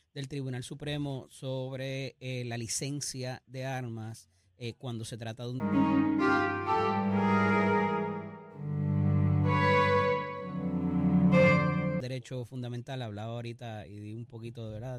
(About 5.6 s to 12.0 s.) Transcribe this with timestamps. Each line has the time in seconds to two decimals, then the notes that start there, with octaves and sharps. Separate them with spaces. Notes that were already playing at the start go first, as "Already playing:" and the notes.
Already playing: G2 D#3 G#3
5.72 C#4 D#4
6.19 F4 G4
6.66 G#2 E3 G3 G4 A4
7.13 G#4 A#4
8.52 G2 D3 F#3
9.45 B4 C#5
10.39 F2 D3 F#3
11.32 C5 D5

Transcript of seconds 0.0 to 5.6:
del Tribunal Supremo sobre eh, la licencia de armas eh, cuando se trata de un